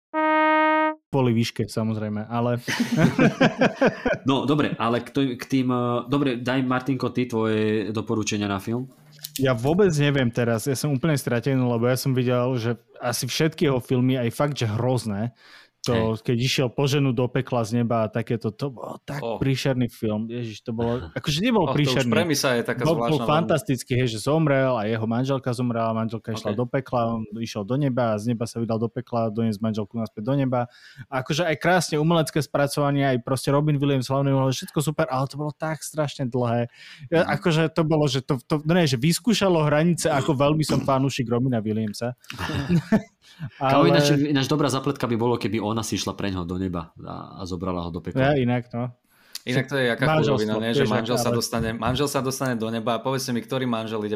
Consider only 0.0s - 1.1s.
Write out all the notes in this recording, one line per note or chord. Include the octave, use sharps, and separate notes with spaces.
D#4